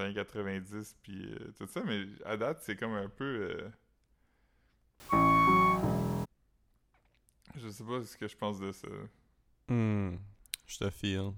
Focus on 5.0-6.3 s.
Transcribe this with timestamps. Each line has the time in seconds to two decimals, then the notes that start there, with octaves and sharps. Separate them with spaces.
5.12 A1 C#6
5.47 F#3
5.83 E1